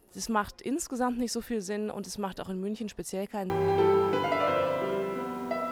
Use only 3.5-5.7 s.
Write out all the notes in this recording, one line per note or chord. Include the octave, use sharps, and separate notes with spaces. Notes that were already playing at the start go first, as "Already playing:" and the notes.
Already playing: G1 F2 E3 G4
G4
G3 A4
D3 B4
F5
E5
D5
F2 C5
G3
B3
E5